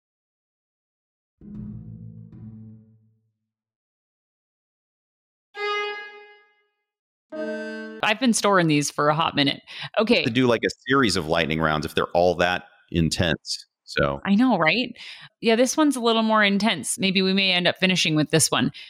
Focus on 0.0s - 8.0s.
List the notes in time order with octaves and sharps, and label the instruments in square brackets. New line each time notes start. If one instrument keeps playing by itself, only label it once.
[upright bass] G#3
A1 A#2
A2
[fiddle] G#4
[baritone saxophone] A3 [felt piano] D#4